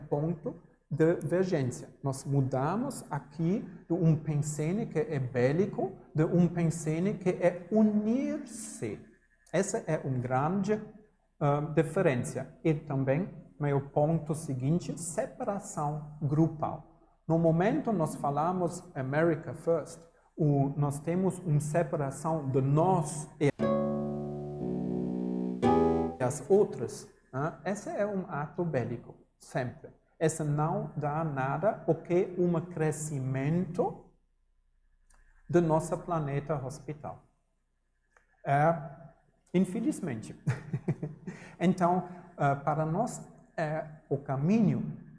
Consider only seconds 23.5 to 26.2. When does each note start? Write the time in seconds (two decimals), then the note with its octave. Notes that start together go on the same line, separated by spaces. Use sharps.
23.59 D2 C#5
24.60 B1
25.63 E2 B3 G4 G#4